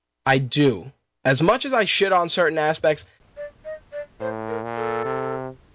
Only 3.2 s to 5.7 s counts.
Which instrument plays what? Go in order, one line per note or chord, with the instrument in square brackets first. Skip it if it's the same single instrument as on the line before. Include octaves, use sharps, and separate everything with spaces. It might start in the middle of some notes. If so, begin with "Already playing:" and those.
[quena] D5
D#5
D5
[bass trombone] A2 [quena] C5
[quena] A#4
[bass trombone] A#2
[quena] A4
[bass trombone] C3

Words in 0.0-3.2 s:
I do. As much as I shit on certain aspects,